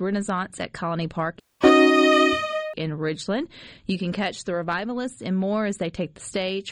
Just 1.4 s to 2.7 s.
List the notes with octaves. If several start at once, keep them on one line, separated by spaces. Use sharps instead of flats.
C#4 D#4 F#4 D#5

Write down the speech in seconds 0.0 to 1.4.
Renaissance at Colony Park